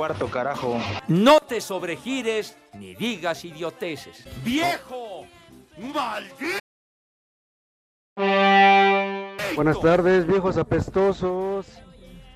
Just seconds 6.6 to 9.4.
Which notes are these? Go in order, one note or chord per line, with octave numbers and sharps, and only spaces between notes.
G3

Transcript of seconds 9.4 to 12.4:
Buenas tardes, viejos apestosos.